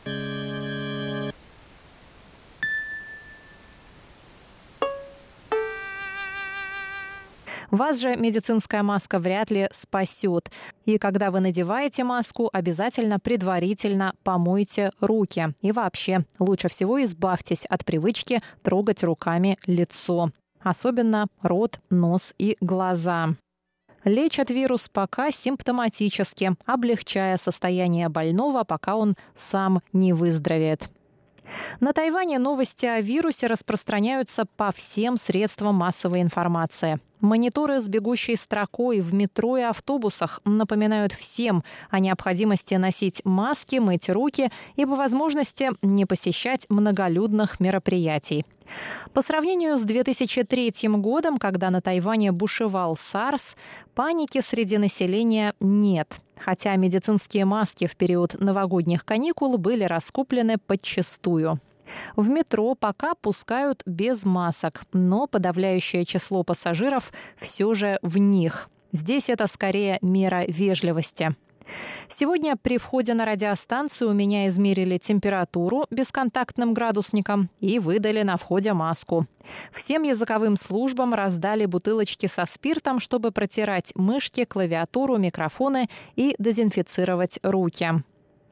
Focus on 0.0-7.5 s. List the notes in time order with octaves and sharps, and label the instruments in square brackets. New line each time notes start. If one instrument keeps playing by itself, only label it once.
[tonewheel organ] C#3 G#3 D5 G6 G#6
[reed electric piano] A6
[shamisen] C#5
[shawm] G4 [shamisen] A4